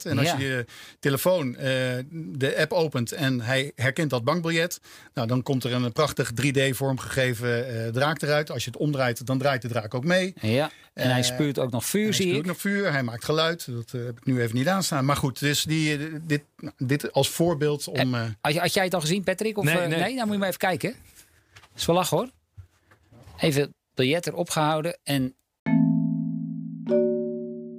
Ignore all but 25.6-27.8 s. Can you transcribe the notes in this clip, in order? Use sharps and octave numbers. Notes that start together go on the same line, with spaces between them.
E3 F3 A3 A#3 C4
A#3 F#4 D5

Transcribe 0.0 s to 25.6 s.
En als Ja. je je telefoon eh, de app opent en hij herkent dat bankbiljet, nou, dan komt er een prachtig 3D vormgegeven eh, draak eruit. Als je het omdraait, dan draait de draak ook mee. Ja, en hij spuurt ook nog vuur, Hij zie spuurt ik. nog vuur, hij maakt geluid. Dat eh, heb ik nu even niet aanstaan. Maar goed, dus die, dit, nou, dit als voorbeeld om... eh, Had, jij het al gezien, Patrick? Of, Nee, nee. Dan moet je maar even kijken. Dat is wel lachen hoor. Even het biljet erop gehouden. En